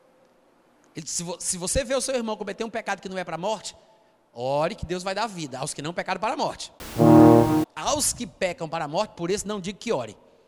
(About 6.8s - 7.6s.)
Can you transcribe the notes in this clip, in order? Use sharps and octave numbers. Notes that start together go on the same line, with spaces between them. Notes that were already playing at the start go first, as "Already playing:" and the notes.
A#2 D#3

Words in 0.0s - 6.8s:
Ele, se, se você vê o seu irmão cometer um pecado que não é para a morte, ore que Deus vai dar vida aos que não pecaram para a morte.